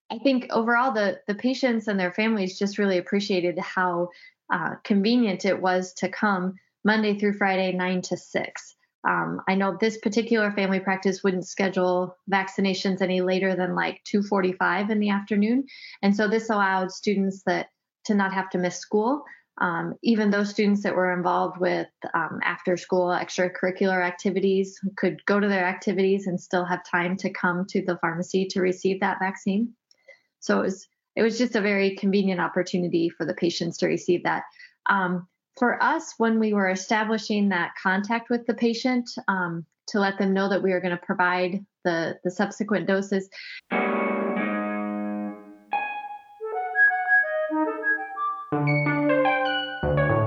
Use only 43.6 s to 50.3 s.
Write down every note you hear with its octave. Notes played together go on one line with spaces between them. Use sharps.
G3 G#3 A#3 C#4 E4 F#4
G#3 D#4
G#5
A4
F#5
G#6
F#5
G#6
D#5
D#4
A4
G#6
G5
D6
D3
C#7
D4
C5
G5
F#6
D2
C#5
A2